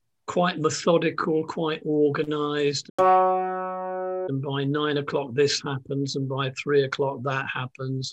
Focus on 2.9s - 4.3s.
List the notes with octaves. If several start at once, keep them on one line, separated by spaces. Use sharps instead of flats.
F#3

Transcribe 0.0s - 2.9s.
quite methodical, quite organized.